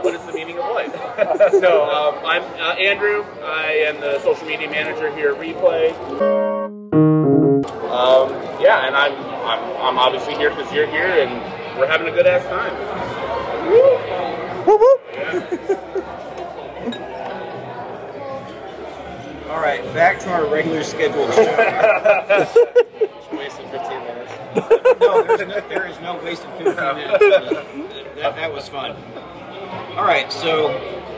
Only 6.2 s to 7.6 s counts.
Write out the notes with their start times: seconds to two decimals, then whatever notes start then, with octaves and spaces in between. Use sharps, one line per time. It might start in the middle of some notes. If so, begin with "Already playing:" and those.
Already playing: G#3 A#3 D#4 C#5
6.92 D#3
7.23 C#3
7.32 D#3
7.42 C#3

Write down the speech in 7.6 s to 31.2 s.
Um, yeah, and I'm, I'm I'm obviously here because you're here, and we're having a good ass time. Whoop, whoop. All right, back to our regular scheduled show. Wasted 15 minutes. no, there's no, there is no wasted 15 minutes. That, that was fun. All right, so